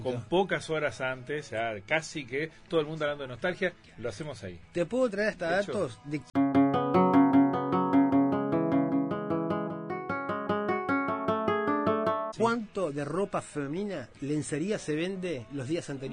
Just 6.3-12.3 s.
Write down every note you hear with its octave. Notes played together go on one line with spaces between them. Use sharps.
C#3
C#3
B3
F#3
C#3
C#3
B3
F#3
C#3
C#3
G#3
E3
C#3
C#3
G#3
E3
G#3
G#3
F#4
C#4
G#3
G#3
F#4
C#4
A3
A3
G#4
D4
A3
A3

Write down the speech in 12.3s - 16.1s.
cuánto de ropa femenina, lencería se vende los días anteriores?